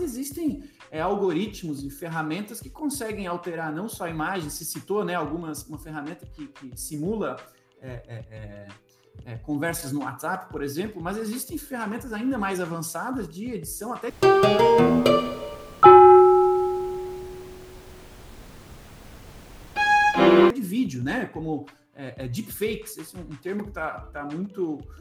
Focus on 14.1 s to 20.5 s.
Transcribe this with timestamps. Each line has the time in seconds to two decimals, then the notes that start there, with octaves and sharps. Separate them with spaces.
14.23 G4
14.43 G#3
14.59 A#3
14.78 E2
15.06 D5
15.83 F#4 G#5 E6
19.76 G#5
20.16 E3 F3 G3 C4 F4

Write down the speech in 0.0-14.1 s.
existem é, algoritmos e ferramentas que conseguem alterar não só a imagem, se citou né, algumas, uma ferramenta que, que simula é, é, é é, conversas no WhatsApp, por exemplo, mas existem ferramentas ainda mais avançadas de edição até